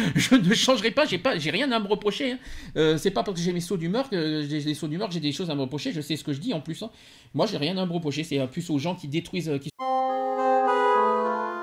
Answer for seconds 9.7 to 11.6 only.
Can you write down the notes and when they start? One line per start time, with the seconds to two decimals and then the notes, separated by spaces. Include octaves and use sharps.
9.79 C4 C6
10.08 G#4
10.37 C4 C5
10.66 G#4 B4
10.95 A3
11.24 F4